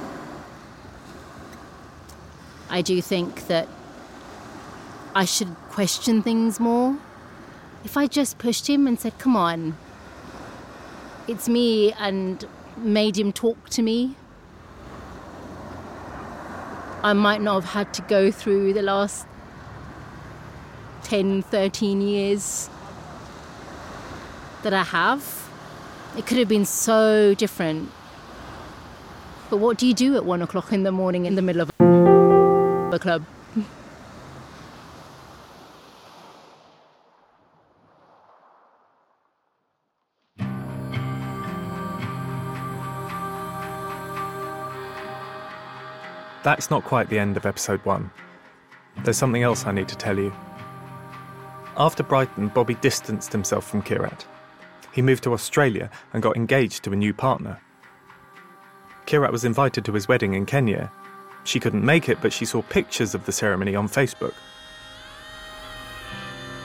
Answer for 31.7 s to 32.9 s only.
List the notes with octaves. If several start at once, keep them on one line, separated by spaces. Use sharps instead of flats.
F3
G4
G4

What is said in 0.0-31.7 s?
I do think that I should question things more if I just pushed him and said, Come on, it's me, and made him talk to me, I might not have had to go through the last 10, 13 years that I have. It could have been so different. But what do you do at one o'clock in the morning in the middle of